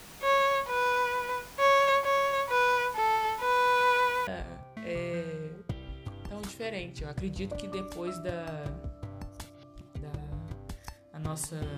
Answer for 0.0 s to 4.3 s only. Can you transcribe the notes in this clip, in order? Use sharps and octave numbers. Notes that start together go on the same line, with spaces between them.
C#5
B4
C#5
C#5
B4
A4
B4